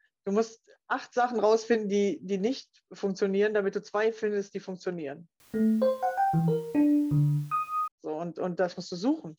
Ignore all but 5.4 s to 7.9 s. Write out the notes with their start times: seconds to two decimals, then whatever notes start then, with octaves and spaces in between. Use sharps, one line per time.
5.54 A3
5.82 C5
6.03 F#5
6.17 G5
6.33 E3
6.48 A#4
6.75 D4
7.11 D3
7.51 D#6